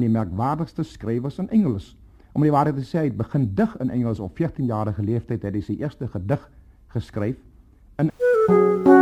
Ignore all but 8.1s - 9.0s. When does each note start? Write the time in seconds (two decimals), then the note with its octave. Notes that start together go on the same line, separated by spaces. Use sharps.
8.20 B4
8.35 A4
8.48 F#3 G#4
8.85 C#4 F#4